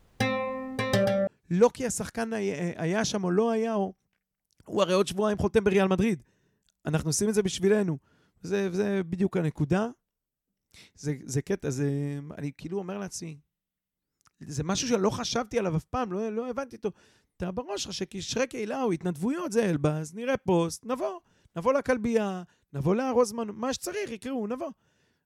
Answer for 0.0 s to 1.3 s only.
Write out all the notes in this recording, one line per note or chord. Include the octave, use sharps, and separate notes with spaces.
C4
C4
G3
G3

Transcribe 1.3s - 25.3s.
לא כי השחקן היה שם או לא היה, או... הוא הרי עוד שבועיים חותם בריאל מדריד. אנחנו עושים את זה בשבילנו. זה, זה בדיוק הנקודה. זה, זה קטע, זה... אני כאילו אומר לעצמי, זה משהו שלא חשבתי עליו אף פעם, לא, לא הבנתי אותו. אתה בראש שלך שקשרי קהילה או התנדבויות זה אלבז, נראה פוסט, נבוא. נבוא לכלבייה, נבוא לארוז מנו, מה שצריך, יקראו, נבוא.